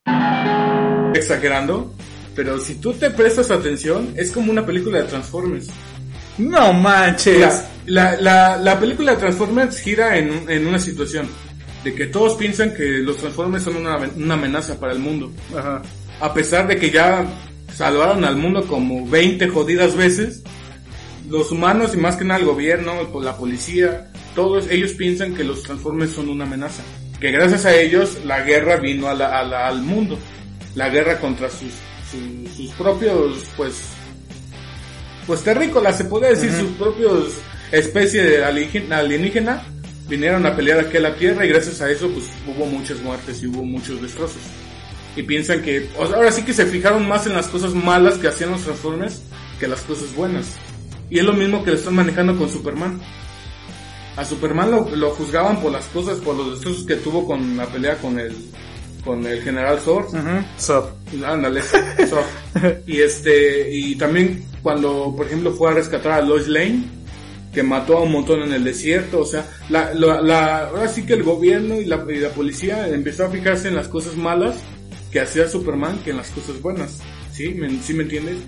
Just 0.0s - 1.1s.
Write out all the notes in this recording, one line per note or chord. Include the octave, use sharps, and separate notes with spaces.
G#2 D#3 F#3 B3 A5
G#5
G5
G#4 G#5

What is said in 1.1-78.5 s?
exagerando, pero si tú te prestas atención, es como una película de Transformers. No manches. La, la, la película de Transformers gira en, en una situación de que todos piensan que los Transformers son una, una amenaza para el mundo. Ajá. A pesar de que ya salvaron al mundo como 20 jodidas veces, los humanos y más que nada el gobierno, la policía, todos ellos piensan que los Transformers son una amenaza. Que gracias a ellos la guerra vino a la- a la- al mundo. La guerra contra sus, sus, sus propios, pues, pues terrícolas, se puede decir, sus propios especie de alienígena, vinieron a pelear aquí a la Tierra y gracias a eso pues hubo muchas muertes y hubo muchos destrozos. Y piensan que, o sea, ahora sí que se fijaron más en las cosas malas que hacían los Transformers que las cosas buenas. Y es lo mismo que lo están manejando con Superman. A Superman lo, lo juzgaban por las cosas, por los destrozos que tuvo con la pelea con el, con el General Zord. Ujú. So, Ándale, eso. Y este, y también cuando, por ejemplo, fue a rescatar a Lois Lane, que mató a un montón en el desierto, o sea, la, la, la- ahora sí que el gobierno y la, y la policía empezó a fijarse en las cosas malas que hacía Superman que en las cosas buenas. ¿Sí? ¿Me, sí me entiendes?